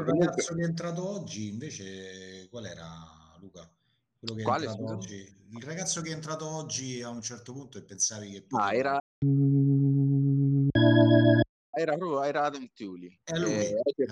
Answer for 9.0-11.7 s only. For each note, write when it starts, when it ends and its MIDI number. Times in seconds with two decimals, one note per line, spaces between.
9.22 10.70 49
10.75 11.42 46
10.75 11.42 62
10.75 11.42 64
10.75 11.42 92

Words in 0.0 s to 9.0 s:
Il ragazzo che è entrato oggi invece qual era Luca? Quello che Quale, è entrato oggi. Il ragazzo che è entrato oggi a un certo punto e pensavi che... Ah, era,